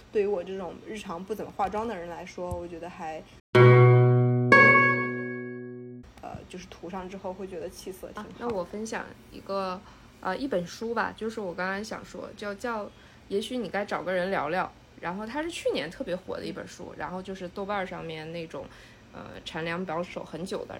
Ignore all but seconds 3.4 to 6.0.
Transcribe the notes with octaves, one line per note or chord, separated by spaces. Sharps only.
B2
C#5